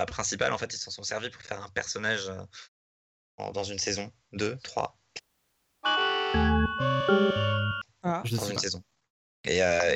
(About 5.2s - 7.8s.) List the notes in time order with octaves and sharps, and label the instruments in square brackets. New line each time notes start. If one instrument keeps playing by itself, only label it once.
[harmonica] D#4 G#5 D6 [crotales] C#6 F#6 F#7
[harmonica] G4 A4 F#5
[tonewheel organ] D#2 A3 G#5
[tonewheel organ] C3 [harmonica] C#5 D5
[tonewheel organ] G3 G#3 G4 [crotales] F6
[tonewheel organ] G#2 [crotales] F7